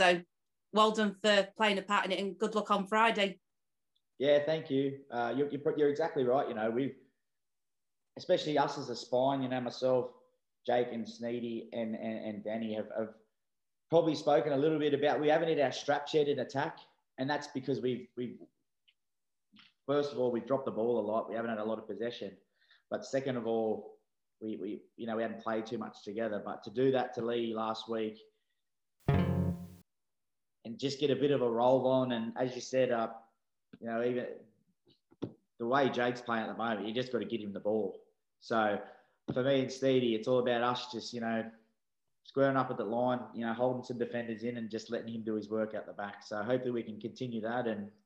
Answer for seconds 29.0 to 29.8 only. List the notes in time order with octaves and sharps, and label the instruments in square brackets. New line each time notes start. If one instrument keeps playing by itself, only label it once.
[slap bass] C#3
F#2
F3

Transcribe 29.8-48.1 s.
and just get a bit of a roll on, and as you said, uh, you know even the way Jake's playing at the moment, you just got to get him the ball. So for me and Sneydy, it's all about us just, you know, squaring up at the line, you know, holding some defenders in and just letting him do his work out the back. So hopefully we can continue that and